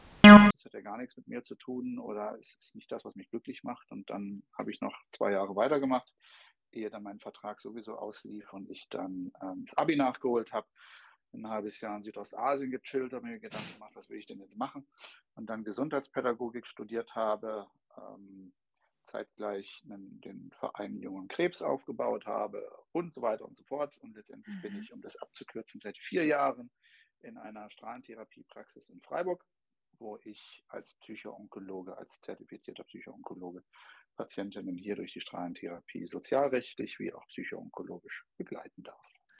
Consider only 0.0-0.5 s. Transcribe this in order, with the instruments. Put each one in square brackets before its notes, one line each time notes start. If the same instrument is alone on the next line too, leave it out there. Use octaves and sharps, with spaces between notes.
[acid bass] G#3